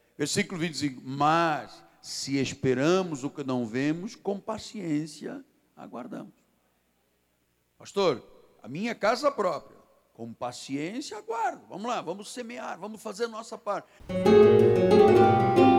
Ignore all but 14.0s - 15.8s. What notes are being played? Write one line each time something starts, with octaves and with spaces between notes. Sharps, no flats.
F#3
A3 F#4 G#4
A#2
A#2
F#3
A3 G#4
G4
A#2 F#4
F4 G4
B2
G3
C4 F4 G4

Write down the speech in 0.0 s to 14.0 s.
Versículo 25, mas se esperamos o que não vemos, com paciência aguardamos. Pastor, a minha casa própria, com paciência aguardo. Vamos lá, vamos semear, vamos fazer nossa parte.